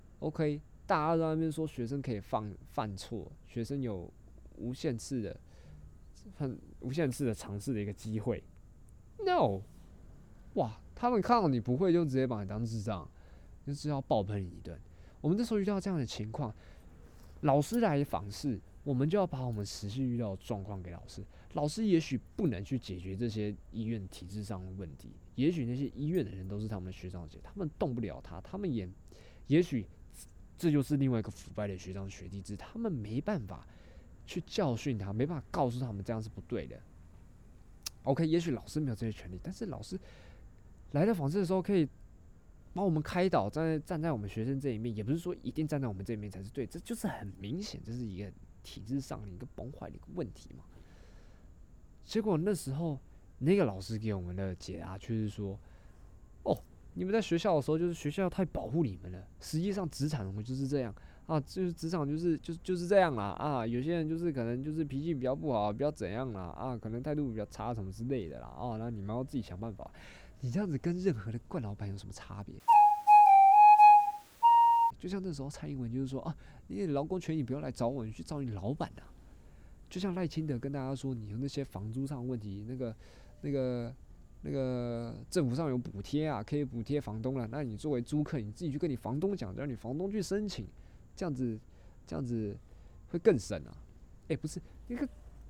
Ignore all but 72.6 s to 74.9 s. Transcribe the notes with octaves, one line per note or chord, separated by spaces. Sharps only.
A#5
G#5
G#5
G5
G#5
G#5
A#5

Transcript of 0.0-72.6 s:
OK，大家都在那边说学生可以犯犯错，学生有 无限次的、很无限次的尝试的一个机会。No，哇，他们看到你不会，就直接把你当智障，就是要爆喷你一顿。我们这时候遇到这样的情况，老师来访视，我们就要把我们实际遇到的状况给老师。老师也许不能去解决这些医院体制上的问题，也许那些医院的人都是他们的学长姐，他们动不了他，他们也，也许这就是另外一个腐败的学长学弟制，他们没办法去教训他，没办法告诉他们这样是不对的。OK，也许老师没有这些权利，但是老师 来到访视的时候可以。把我们开导，站在站在我们学生这一面，也不是说一定站在我们这一面才是对，这就是很明显，这是一个体制上的一个崩坏的一个问题嘛。结果那时候那个老师给我们的解答却是说：“哦，你们在学校的时候，就是学校太保护你们了。实际上职场我就是这样啊，就是职场就是就就是这样啦啊。有些人就是可能就是脾气比较不好，比较怎样啦啊，可能态度比较差什么之类的啦啊，那你们要自己想办法。”你这样子跟任何的惯老板有什么差别？